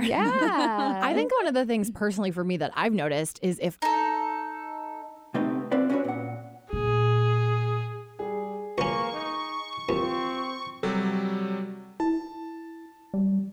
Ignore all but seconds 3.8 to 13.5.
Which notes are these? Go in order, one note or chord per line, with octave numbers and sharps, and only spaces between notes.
D#4 A4
C3 A3 C4 D#4 B4 D#5
C4 F4 B4 D5
C#4 D4 F#4 A#4 B4 C#5
A#2 F#5
A#2 G#4
G3 G#4
C#2 A#3 C#4 C#6
D#4
D#2 C4 F4
C3 F#3 G3 A4
E4 A5
G3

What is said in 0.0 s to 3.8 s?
yeah, I think one of the things personally for me that I've noticed is if